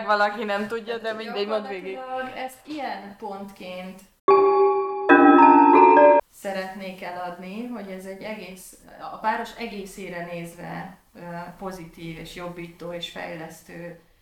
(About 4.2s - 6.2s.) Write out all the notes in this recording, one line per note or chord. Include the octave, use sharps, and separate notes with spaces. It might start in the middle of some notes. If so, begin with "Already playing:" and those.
G4 G#5
C#4 D4 F4 A#4 D#5
A5 A#5
F#4 A4 A#5
D5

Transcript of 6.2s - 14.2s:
szeretnék eladni, hogy ez egy egész, a város egészére nézve pozitív és jobbító és fejlesztő